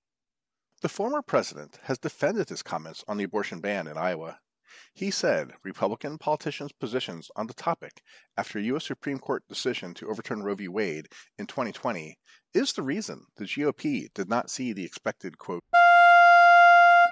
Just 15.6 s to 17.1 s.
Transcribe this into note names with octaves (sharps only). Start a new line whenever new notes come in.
F5